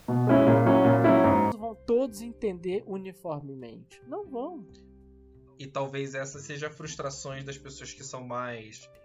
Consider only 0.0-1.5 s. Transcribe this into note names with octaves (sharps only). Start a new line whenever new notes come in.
B2
G#3 C#4 E4
A#2
F#3 C#4 E4
A#2
F#3 C#4 E4
G#2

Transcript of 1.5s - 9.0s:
vão todos entender uniformemente. Não vão. E talvez essa seja a frustrações das pessoas que são mais